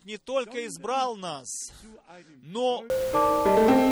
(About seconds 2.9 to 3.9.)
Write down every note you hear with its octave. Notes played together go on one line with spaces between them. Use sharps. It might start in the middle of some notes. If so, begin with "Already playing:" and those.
Already playing: C5
D#4 A#4 D5 A5 D6
G3 A#4 D#5 A5
A3
C4